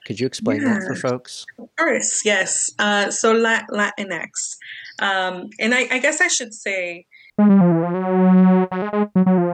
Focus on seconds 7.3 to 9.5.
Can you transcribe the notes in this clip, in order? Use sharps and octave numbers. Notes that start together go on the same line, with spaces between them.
G#3
G3
F3
E3
F3
F#3
F#3
G#3
G#3
F#3
F#3
F3